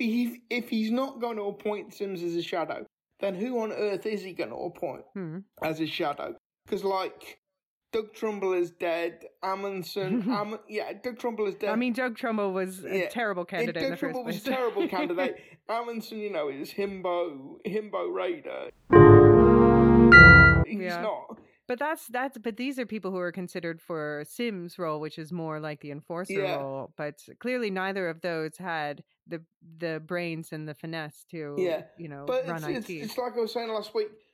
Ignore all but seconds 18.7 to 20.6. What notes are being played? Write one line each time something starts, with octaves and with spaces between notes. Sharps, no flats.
G#1 A2 D3 F4 G#4
C#2 A#3
C2 F2 E3 F6 B6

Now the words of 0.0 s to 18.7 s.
he if he's not going to appoint Sims as a shadow, then who on earth is he going to appoint Hmm. as his shadow? Because like Doug Trumbull is dead, Amundsen, Am- yeah, Doug Trumbull is dead. I mean, Doug Trumbull was a Yeah. terrible candidate in Doug the first Trumbull was a terrible candidate. Amundsen, you know, is himbo himbo raider.